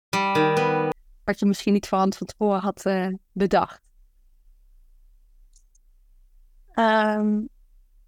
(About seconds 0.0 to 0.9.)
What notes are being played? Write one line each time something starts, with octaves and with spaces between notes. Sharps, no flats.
G3
D#3
B3